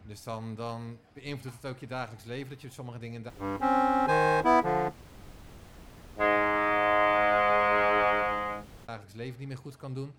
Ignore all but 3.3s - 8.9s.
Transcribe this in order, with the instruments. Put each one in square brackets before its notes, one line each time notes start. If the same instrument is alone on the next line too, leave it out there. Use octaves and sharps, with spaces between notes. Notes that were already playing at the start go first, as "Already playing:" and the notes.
[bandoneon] G2
C4 C#4
D#3 C5 G#5
B3 E4
D3 F3
[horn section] G#2 G#3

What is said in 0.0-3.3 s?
Dus dan, dan beïnvloedt het ook je dagelijks leven, dat je sommige dingen in het